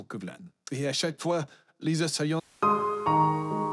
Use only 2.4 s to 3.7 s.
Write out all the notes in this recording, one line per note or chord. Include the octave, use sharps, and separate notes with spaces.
G#3 C6 D#6
D#3 A#5 C#6
G#3